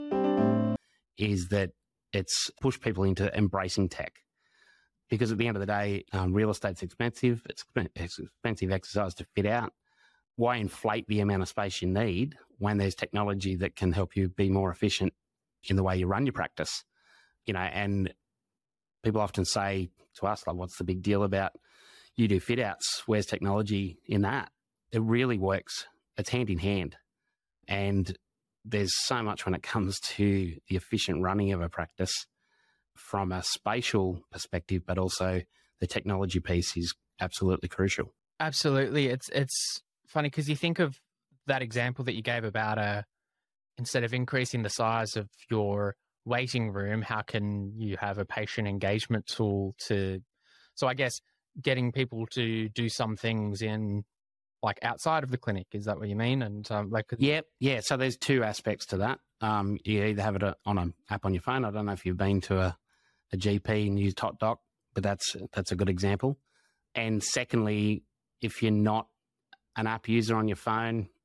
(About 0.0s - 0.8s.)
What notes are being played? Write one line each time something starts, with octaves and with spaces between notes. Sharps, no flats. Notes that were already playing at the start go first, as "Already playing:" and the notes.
Already playing: D4
G3 C4
D4
A2 C4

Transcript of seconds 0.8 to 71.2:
is that it's pushed people into embracing tech because at the end of the day, um, real estate's expensive. It's, expensive exercise to fit out. Why inflate the amount of space you need when there's technology that can help you be more efficient in the way you run your practice? You know, and people often say to us, like, what's the big deal about you do fit outs? Where's technology in that? It really works. It's hand in hand. And there's so much when it comes to the efficient running of a practice from a spatial perspective, but also the technology piece is absolutely crucial. Absolutely. It's it's funny because you think of that example that you gave about a uh, instead of increasing the size of your waiting room, how can you have a patient engagement tool to so I guess getting people to do some things in like outside of the clinic. Is that what you mean? And um, like, yeah, yeah. So there's two aspects to that. Um, you either have it uh, on an app on your phone. I don't know if you've been to a, a GP and used HotDoc, but that's that's a good example. And secondly, if you're not an app user on your phone,